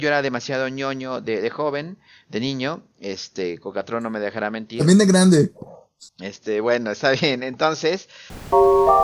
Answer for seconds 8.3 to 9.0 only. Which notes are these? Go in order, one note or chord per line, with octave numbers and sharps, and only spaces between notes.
G4 C#5 F5 A#5 C#6
A#4 E5 G5 D6